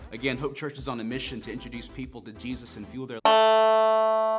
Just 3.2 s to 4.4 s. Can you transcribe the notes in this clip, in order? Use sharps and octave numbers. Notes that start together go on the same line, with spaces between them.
A3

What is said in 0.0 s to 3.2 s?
Again, Hope Church is on a mission to introduce people to Jesus and fuel their